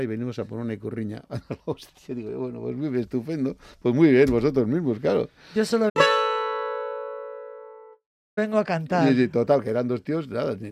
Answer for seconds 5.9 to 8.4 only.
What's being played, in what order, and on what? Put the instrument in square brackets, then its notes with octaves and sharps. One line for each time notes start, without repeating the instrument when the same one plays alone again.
[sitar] A4 B4 C#5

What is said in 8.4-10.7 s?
vengo a cantar. Y, y total, que eran dos tíos, nada, ni,